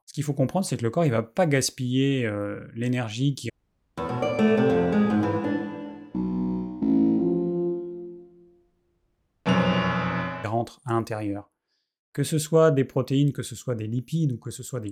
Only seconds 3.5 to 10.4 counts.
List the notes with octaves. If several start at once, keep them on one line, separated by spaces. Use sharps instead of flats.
E2
B2
D5
A3
C3
F2
G#3
G#2
E3
D4
B1
A1
F3
F1 F#2 B2 C5 F7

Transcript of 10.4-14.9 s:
rentre à l'intérieur. Que ce soit des protéines, que ce soit des lipides ou que ce soit des